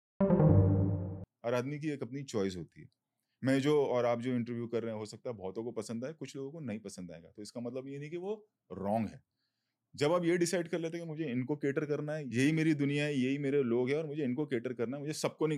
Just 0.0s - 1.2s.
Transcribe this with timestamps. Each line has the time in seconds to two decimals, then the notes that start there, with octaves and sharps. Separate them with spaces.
0.21 G3
0.30 F3
0.40 D#3
0.49 G2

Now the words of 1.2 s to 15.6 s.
हर आदमी की एक अपनी चॉइस होती है। मैं जो और आप जो इंटरव्यू कर रहे हैं हो सकता है बहुतों को पसंद आए कुछ लोगों को नहीं पसंद आएगा। तो इसका मतलब ये नहीं कि वो रॉन्ग है। जब आप ये डिसाइड कर लेते हैं कि मुझे इनको केटर करना है यही मेरी दुनिया है यही मेरे लोग हैं और मुझे इनको केटर करना है मुझे सबको नहीं